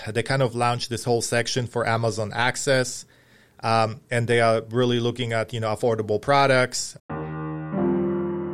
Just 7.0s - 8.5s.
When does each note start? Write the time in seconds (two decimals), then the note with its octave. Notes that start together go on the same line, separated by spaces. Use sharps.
7.10 D#2 D#3
7.72 G3
7.77 F2 F3